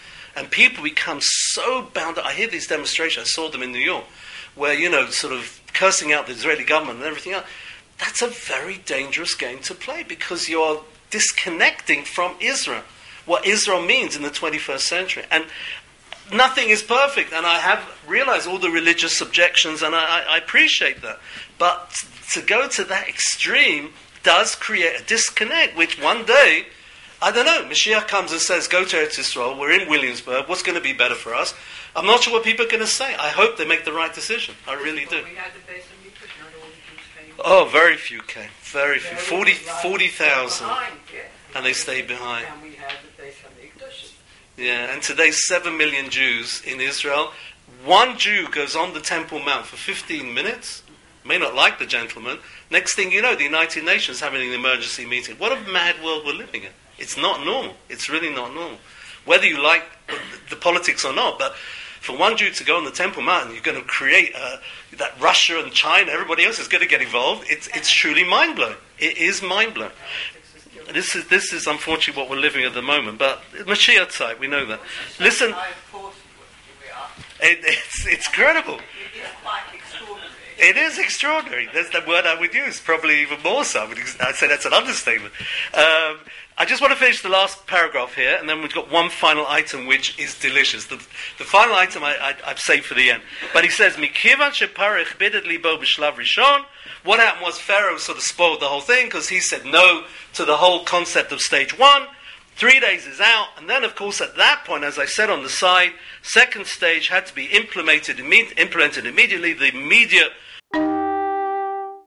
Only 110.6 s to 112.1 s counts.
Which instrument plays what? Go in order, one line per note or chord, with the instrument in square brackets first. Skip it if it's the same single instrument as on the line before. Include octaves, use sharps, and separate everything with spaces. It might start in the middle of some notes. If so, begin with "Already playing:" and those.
[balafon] D#4 D#5 [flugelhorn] G4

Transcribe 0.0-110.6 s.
And people become so bound up. I hear these demonstrations, I saw them in New York, where, you know, sort of cursing out the Israeli government and everything else. That's a very dangerous game to play because you're disconnecting from Israel, what Israel means in the 21st century. And nothing is perfect, and I have realized all the religious objections, and I, I, appreciate that. But to go to that extreme does create a disconnect, which one day, I don't know, Mashiach comes and says, Go to Eretz Yisrael, we're in Williamsburg, what's going to be better for us? I'm not sure what people are going to say. I hope they make the right decision. I really do. Oh, very few came. Very few. 40,000. 40, and they stayed behind. Yeah, and today, 7 million Jews in Israel. One Jew goes on the Temple Mount for 15 minutes, may not like the gentleman. Next thing you know, the United Nations having an emergency meeting. What a mad world we're living in. It's not normal. It's really not normal. Whether you like the politics or not, but For one Jew to go on the Temple Mount, you're going to create uh, that Russia and China, everybody else is going to get involved. It's, it's truly mind blowing. It is mind blowing. This is, this is unfortunately what we're living at the moment, but Mashiach side, we know that. Listen, it, it's, it's incredible. It is extraordinary. That's the word I would use, probably even more so. I'd say that's an understatement. Um, I just want to finish the last paragraph here, and then we've got one final item which is delicious. The, the final item I, have saved for the end. But he says, Mikivan sheparech bided bo b'shlav rishon. What happened was Pharaoh sort of spoiled the whole thing because he said no to the whole concept of stage one. Three days is out, and then, of course, at that point, as I said on the side, second stage had to be implemented, implemented immediately. The immediate